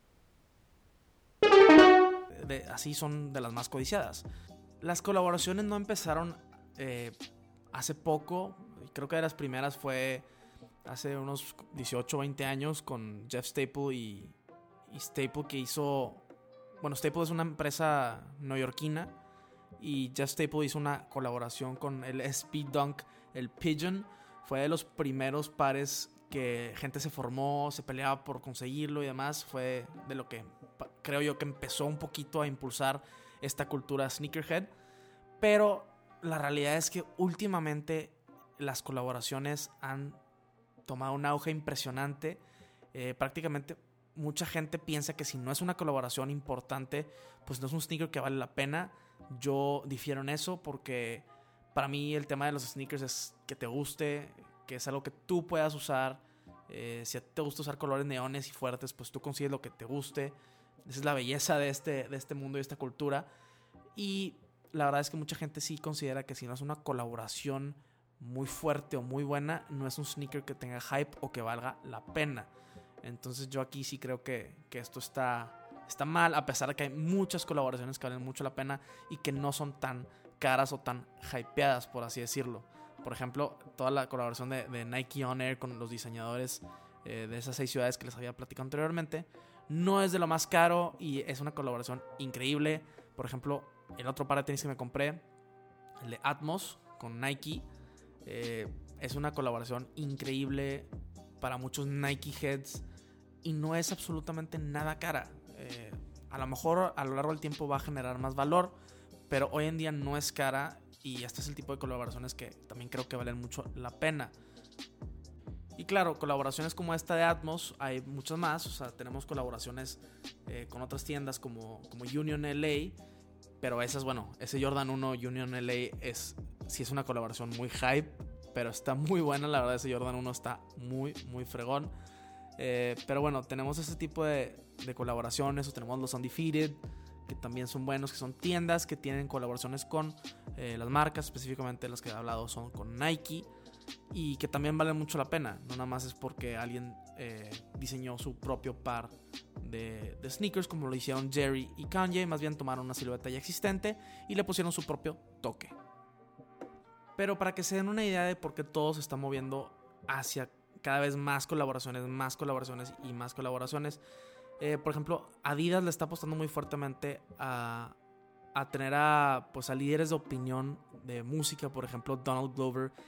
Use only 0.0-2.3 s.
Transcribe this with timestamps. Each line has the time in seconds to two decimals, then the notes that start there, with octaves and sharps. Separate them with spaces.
1.43 G#4
1.51 G4
1.60 A4
1.69 D#4
1.78 F#4